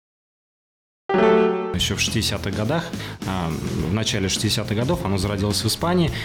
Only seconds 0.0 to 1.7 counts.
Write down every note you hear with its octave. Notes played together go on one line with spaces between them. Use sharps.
F#3 A3 G4 A4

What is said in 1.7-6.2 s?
еще в 60-х годах, а, в начале 60-х годов оно зародилось в Испании,